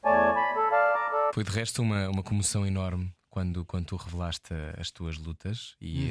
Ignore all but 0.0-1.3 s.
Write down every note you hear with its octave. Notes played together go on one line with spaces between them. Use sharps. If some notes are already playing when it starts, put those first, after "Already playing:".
E2 A3 C#5 D5 G#5 A5
B5
A4
D5 F5 A5
A#5 D6
A4 D5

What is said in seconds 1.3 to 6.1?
Foi de resto uma, uma comoção enorme quando, quando tu revelaste as tuas lutas e